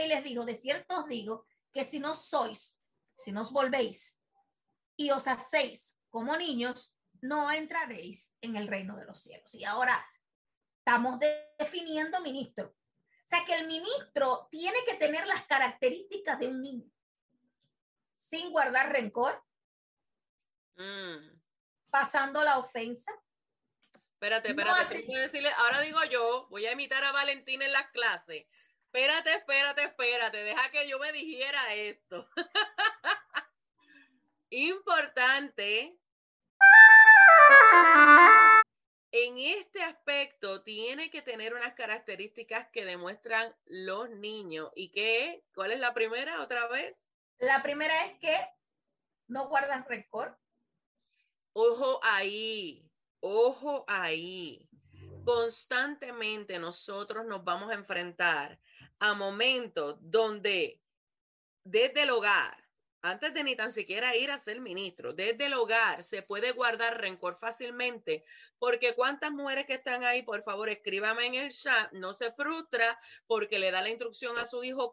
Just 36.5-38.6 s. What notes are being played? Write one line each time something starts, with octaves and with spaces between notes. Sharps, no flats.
G5
A5
A5
A5
G5
E5
D5
C#5
A4
F4
E4
D4
D4
F4
A4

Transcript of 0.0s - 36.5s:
y les dijo, de cierto os digo que si no sois, si no os volvéis y os hacéis como niños, no entraréis en el reino de los cielos. Y ahora estamos definiendo ministro. O sea que el ministro tiene que tener las características de un niño, sin guardar rencor, mm. pasando la ofensa. Espérate, espérate, decirle, ahora digo yo, voy a imitar a Valentín en las clases espérate, espérate, espérate, deja que yo me dijera esto. Importante,